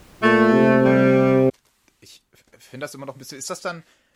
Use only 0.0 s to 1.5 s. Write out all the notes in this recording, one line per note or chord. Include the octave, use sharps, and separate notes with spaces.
A#2 A3
C3
G3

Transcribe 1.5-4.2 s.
Ich finde das immer noch ein bisschen. Ist das dann.